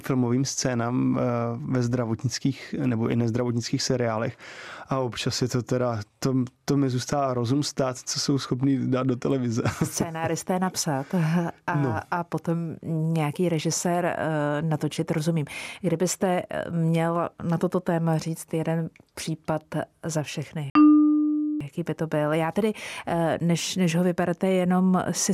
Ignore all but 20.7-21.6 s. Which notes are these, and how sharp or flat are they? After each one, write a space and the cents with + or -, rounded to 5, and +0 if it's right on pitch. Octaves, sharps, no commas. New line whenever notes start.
D4 +40